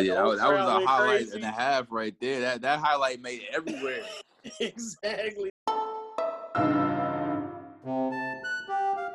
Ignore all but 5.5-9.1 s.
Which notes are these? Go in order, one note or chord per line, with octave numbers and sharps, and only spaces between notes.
A4
E5
A1 G2 C#3 D#4 F4 E6
C3
A5
F#6
G4
F5